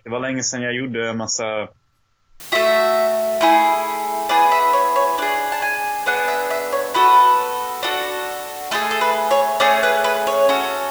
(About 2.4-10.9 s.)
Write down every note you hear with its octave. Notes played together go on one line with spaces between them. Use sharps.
A3 C#4 F#4 E5
A3 E4 G#4
B3 E4 G#4 D5
E5
C#5
C#5
D4 G#4 D5
A5
G#5
B3 D4 G#4 F#5
E5
E5
C#5
B3 F#4 A4 B4
D4 F#4 A4
A3 E4 G#4 A4
A4
B4
C#5
A3 C#4 G#4 D5
B4
B4
C#5
C#4 F#4 A4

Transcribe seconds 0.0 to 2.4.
Det var länge sedan jag gjorde en massa... Jag